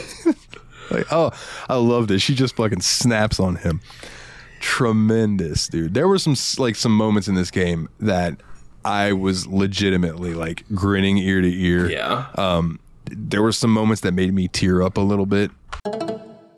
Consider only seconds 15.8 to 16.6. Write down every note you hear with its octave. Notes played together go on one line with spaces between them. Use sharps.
G#3
A3
E4
A3